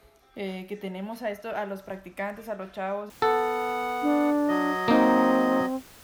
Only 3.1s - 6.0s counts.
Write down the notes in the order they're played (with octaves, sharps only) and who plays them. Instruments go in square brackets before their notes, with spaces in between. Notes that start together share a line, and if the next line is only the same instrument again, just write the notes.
[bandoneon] B3 F#5 [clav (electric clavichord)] A4
[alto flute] D4
[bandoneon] F#3 D#5
[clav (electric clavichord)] A#3 D#4 [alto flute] C4